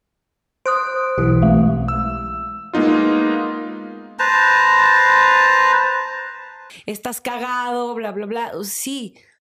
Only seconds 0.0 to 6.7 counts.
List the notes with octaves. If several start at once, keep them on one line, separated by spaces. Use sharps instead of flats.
C5 D#6 F#6 D7
B1 E3 G4
G#3 A3
E6
G#3 A#3 B3 D#4 F4
B4 C5 A5 A#5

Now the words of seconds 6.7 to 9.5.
estás cagado, bla, bla, bla. Sí.